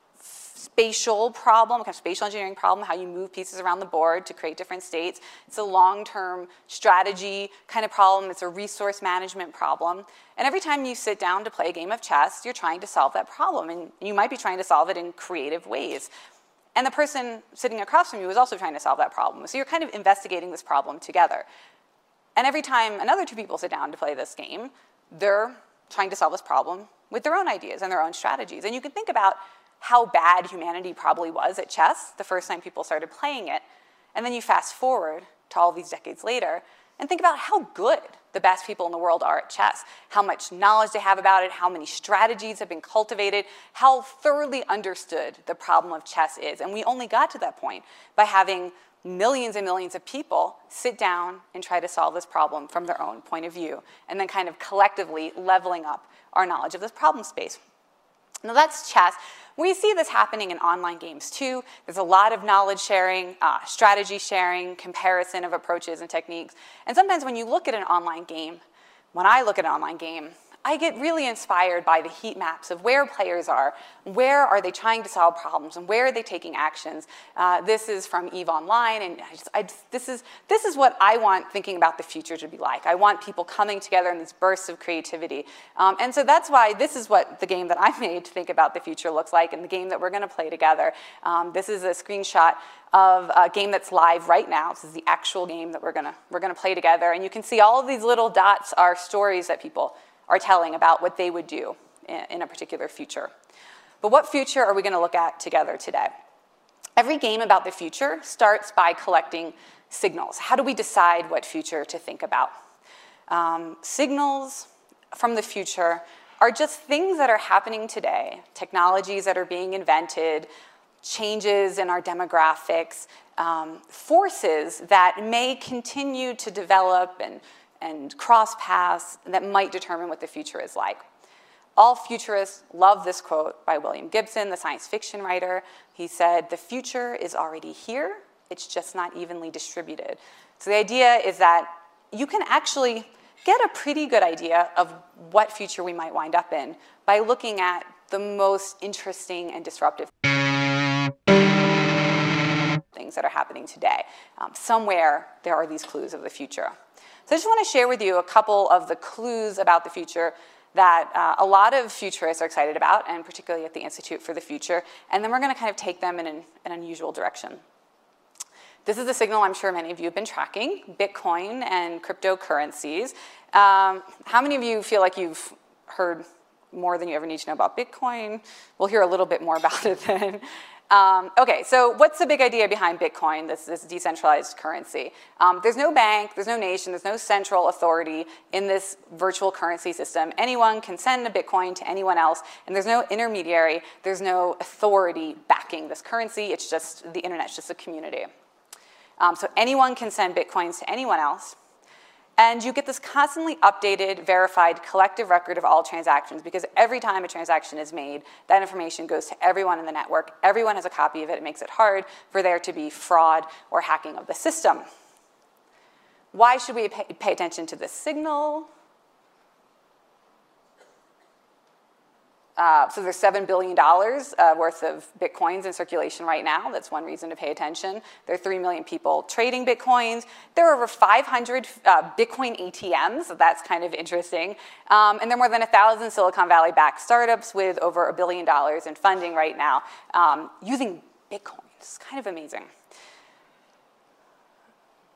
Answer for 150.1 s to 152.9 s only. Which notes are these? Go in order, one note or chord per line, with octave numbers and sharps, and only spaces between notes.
C#3
D3 D#3 G3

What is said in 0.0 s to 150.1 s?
spatial problem, kind of spatial engineering problem, how you move pieces around the board to create different states. It's a long-term strategy kind of problem. It's a resource management problem. And every time you sit down to play a game of chess, you're trying to solve that problem. And you might be trying to solve it in creative ways. And the person sitting across from you is also trying to solve that problem. So you're kind of investigating this problem together. And every time another two people sit down to play this game, they're trying to solve this problem with their own ideas and their own strategies. And you can think about how bad humanity probably was at chess the first time people started playing it. And then you fast forward to all these decades later and think about how good the best people in the world are at chess, how much knowledge they have about it, how many strategies have been cultivated, how thoroughly understood the problem of chess is. And we only got to that point by having millions and millions of people sit down and try to solve this problem from their own point of view, and then kind of collectively leveling up our knowledge of this problem space. Now that's chess. We see this happening in online games too. There's a lot of knowledge sharing, uh, strategy sharing, comparison of approaches and techniques. And sometimes when you look at an online game, when I look at an online game, I get really inspired by the heat maps of where players are, where are they trying to solve problems, and where are they taking actions. Uh, this is from EVE Online, and I just, I just, this, is, this is what I want thinking about the future to be like. I want people coming together in these bursts of creativity. Um, and so that's why this is what the game that I made to think about the future looks like, and the game that we're going to play together. Um, this is a screenshot of a game that's live right now. This is the actual game that we're gonna, we're gonna play together. And you can see all of these little dots are stories that people are telling about what they would do in, a particular future. But what future are we gonna look at together today? Every game about the future starts by collecting signals. How do we decide what future to think about? Um, signals from the future are just things that are happening today, technologies that are being invented, changes in our demographics, um, forces that may continue to develop and, and cross paths that might determine what the future is like. All futurists love this quote by William Gibson, the science fiction writer. He said, The future is already here, it's just not evenly distributed. So the idea is that you can actually get a pretty good idea of what future we might wind up in by looking at the most interesting and disruptive